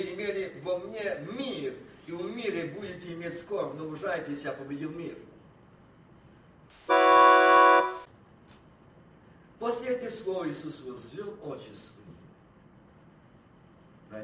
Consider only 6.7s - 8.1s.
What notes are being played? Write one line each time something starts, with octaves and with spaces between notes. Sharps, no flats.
E4 F#4 B4 C#5 D6